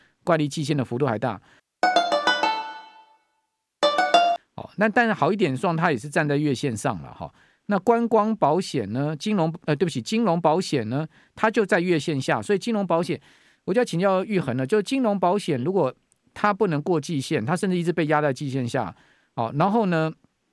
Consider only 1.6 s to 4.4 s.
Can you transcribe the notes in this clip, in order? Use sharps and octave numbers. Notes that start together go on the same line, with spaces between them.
F#5
F5
D5
B4
A4
D5
F#5
F5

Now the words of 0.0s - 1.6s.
乖离季线的幅度还大，